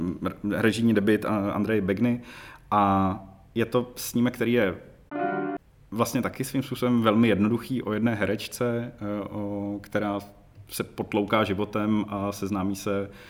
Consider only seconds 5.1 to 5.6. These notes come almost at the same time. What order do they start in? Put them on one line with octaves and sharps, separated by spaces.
D4 F4 F#4 G3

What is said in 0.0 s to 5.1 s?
režijní debit Andreje Begny. A je to snímek, který je